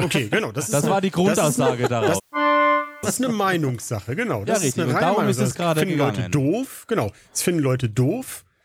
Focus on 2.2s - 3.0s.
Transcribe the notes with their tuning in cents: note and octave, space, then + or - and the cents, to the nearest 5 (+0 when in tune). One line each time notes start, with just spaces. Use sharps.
D4 +0 C6 +0